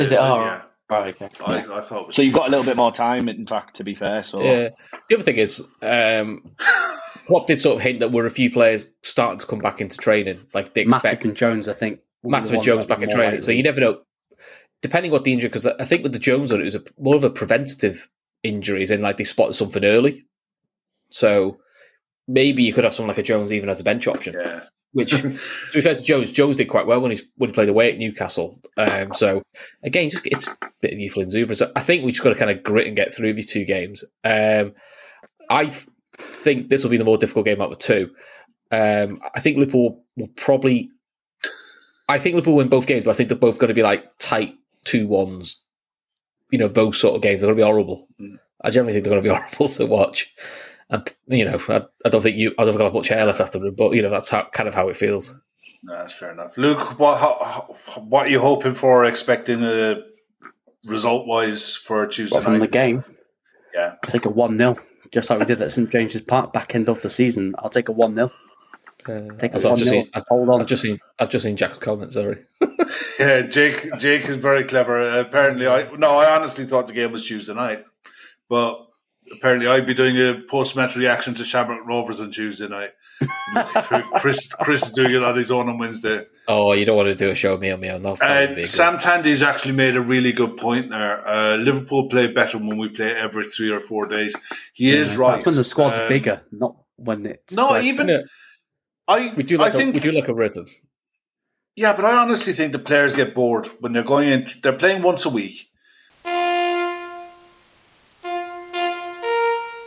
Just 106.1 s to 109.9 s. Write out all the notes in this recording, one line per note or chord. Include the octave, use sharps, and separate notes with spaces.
F4
F4
F4
A#4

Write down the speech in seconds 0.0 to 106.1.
Is it? so, Oh, yeah. Right. Okay. I, I thought. So you've got a little bit more time, in fact, to be fair. So Yeah. The other thing is, um, Klopp did sort of hint that we're a few players starting to come back into training, like they Matip expect. and Jones, I think. will be the Matip and Jones back in more training, so you never know. Depending what the injury, because I think with the Jones one, it was a, more of a preventative injury, injuries, and like they spotted something early. So maybe you could have someone like a Jones even as a bench option. Yeah. Which, to be fair to Jones, Jones did quite well when he when he played away at Newcastle. Um, so again, just it's a bit of youthful exuberance. So I think we just got to kind of grit and get through these two games. Um, I think this will be the more difficult game out of the two. Um, I think Liverpool will probably. I think Liverpool win both games, but I think they're both going to be like tight two ones. You know, those sort of games they're going to be horrible. I generally think they're going to be horrible to watch. And you know, I, I don't think you. I don't think I'll have much hair left after them, but you know, that's how, kind of how it feels. No, that's fair enough. Luke, what how, what are you hoping for? Expecting uh, a result wise for Tuesday But from the game, Yeah. I'll take a 1 0, just like we did at St James's Park back end of the season. I'll take a 1 0. Uh, take a So I've 1 just 0. seen, I've, Hold on. I've just seen, I've just seen Jack's comment. Sorry. Yeah, Jake. Jake is very clever. apparently, I no, I honestly thought the game was Tuesday night, but apparently I'd be doing a post-match reaction to Shamrock Rovers on Tuesday night. Chris Chris is doing it on his own on Wednesday. Oh, you don't want to do a show me on me on that. that would be Uh. Sam Tandy's actually made a really good point there. Uh, Liverpool play better when we play every three or four days. He is right. That's when the squad's Um, bigger, not when it's No, like- even Yeah. I. we do I like a, think we do like a rhythm. Yeah, but I honestly think the players get bored when they're going in. They're playing once a week.